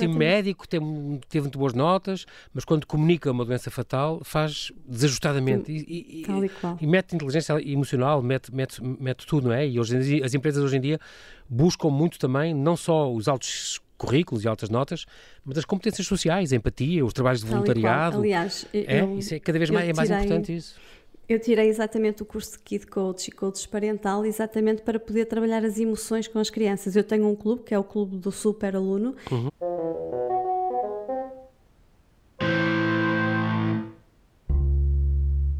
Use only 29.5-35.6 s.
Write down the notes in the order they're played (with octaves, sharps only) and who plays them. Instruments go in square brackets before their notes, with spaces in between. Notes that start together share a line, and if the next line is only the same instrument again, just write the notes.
[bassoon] F3
E3
E2
B2
F#4
F#4
B3
G#3
C4
[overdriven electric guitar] A2 E3 [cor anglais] C5
[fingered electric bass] C#2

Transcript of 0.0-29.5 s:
ótimo médico, teve, teve muito boas notas, mas quando comunica uma doença fatal, faz desajustadamente. E, e, e e mete inteligência emocional, mete, mete, mete tudo, não é? E hoje, as empresas hoje em dia buscam muito também, não só os altos currículos e altas notas, mas as competências sociais, a empatia, os trabalhos de voluntariado. Aliás, É, eu- isso é cada vez mais, é mais tirei- importante isso. Eu tirei exatamente o curso de Kid Coach e Coach Parental exatamente para poder trabalhar as emoções com as crianças. Eu tenho um clube, que é o Clube do Super Aluno, Uhum.